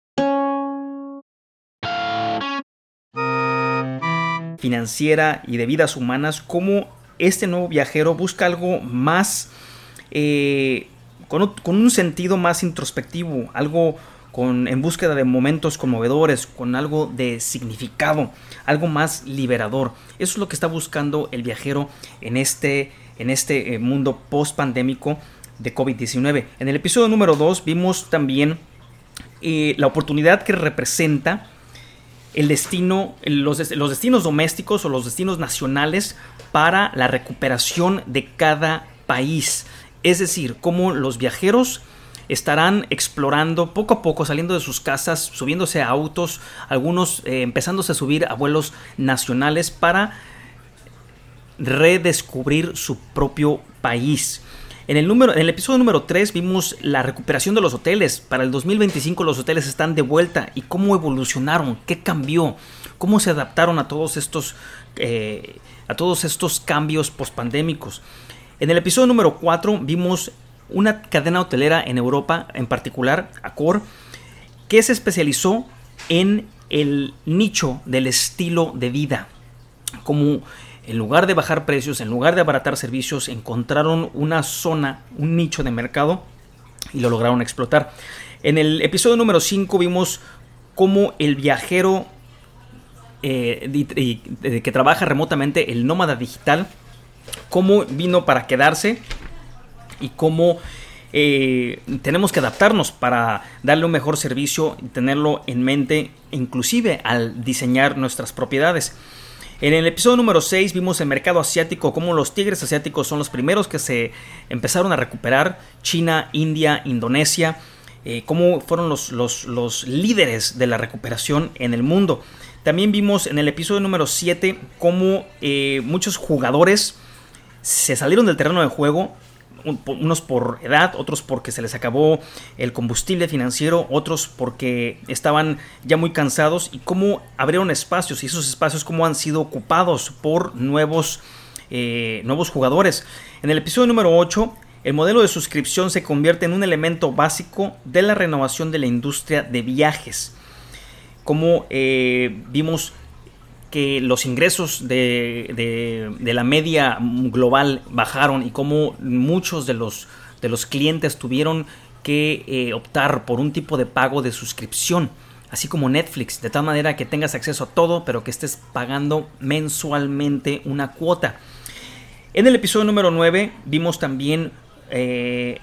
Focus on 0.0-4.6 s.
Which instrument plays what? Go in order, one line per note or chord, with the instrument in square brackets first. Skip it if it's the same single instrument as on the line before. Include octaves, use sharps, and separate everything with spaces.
[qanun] C#4
[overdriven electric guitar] A2 F5
C#4
[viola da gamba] C3 [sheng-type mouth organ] A#4 D#6
[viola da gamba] E3 [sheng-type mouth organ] B5 D6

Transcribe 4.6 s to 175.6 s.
financiera y de vidas humanas, cómo este nuevo viajero busca algo más con, un sentido más introspectivo, algo en búsqueda de momentos conmovedores, con algo de significado, algo más liberador. Eso es lo que está buscando el viajero en este, en este eh, mundo post pandémico de COVID-19. En el episodio número 2 vimos también eh, la oportunidad que representa el destino, los destinos domésticos o los destinos nacionales para la recuperación de cada país. Es decir, cómo los viajeros estarán explorando poco a poco, saliendo de sus casas, subiéndose a autos, algunos eh, empezándose a subir a vuelos nacionales para redescubrir su propio país. En el, número, en el episodio número 3 vimos la recuperación de los hoteles. Para el 2025 los hoteles están de vuelta y cómo evolucionaron, qué cambió, cómo se adaptaron a todos estos, eh, a todos estos cambios pospandémicos. En el episodio número 4 vimos una cadena hotelera en Europa, en particular Accor, que se especializó en el nicho del estilo de vida. Como en lugar de bajar precios, en lugar de abaratar servicios, encontraron una zona, un nicho de mercado y lo lograron explotar. En el episodio número 5 vimos cómo el viajero eh, que trabaja remotamente, el nómada digital, cómo vino para quedarse y cómo eh, tenemos que adaptarnos para darle un mejor servicio y tenerlo en mente, inclusive al diseñar nuestras propiedades. En el episodio número 6 vimos el mercado asiático, cómo los tigres asiáticos son los primeros que se empezaron a recuperar, China, India, Indonesia, eh, cómo fueron los, los, líderes de la recuperación en el mundo. También vimos en el episodio número 7 cómo eh, muchos jugadores se salieron del terreno de juego, unos por edad, otros porque se les acabó el combustible financiero, otros porque estaban ya muy cansados y cómo abrieron espacios y esos espacios cómo han sido ocupados por nuevos, eh, nuevos jugadores. En el episodio número 8 el modelo de suscripción se convierte en un elemento básico de la renovación de la industria de viajes. Como eh, vimos que los ingresos de, la media global bajaron y cómo muchos de los, de los clientes tuvieron que eh, optar por un tipo de pago de suscripción, así como Netflix, de tal manera que tengas acceso a todo, pero que estés pagando mensualmente una cuota. En el episodio número 9 vimos también eh,